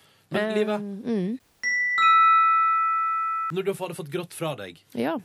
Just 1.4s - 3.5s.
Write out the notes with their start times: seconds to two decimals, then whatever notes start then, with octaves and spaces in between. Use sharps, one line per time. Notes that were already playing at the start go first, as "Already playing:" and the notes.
1.63 B6
1.98 E6 D#7